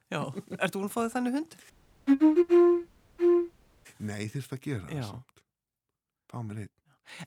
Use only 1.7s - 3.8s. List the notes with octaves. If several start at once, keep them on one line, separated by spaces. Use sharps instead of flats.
C#4
D#4
F4
F4
F4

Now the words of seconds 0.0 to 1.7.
Já, ertu þið þannig hund?